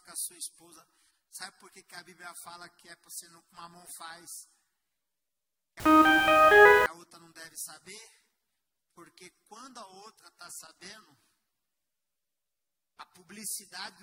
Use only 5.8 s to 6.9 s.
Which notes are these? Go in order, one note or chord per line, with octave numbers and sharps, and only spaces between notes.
D#4
G5
D#5
G#4
B4